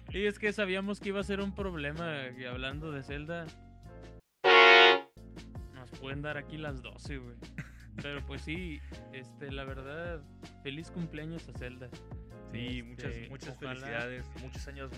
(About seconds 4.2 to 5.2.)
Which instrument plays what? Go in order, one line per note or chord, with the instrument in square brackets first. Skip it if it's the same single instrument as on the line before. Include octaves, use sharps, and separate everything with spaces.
[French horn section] C#3 C#4 F4 F#4 A#4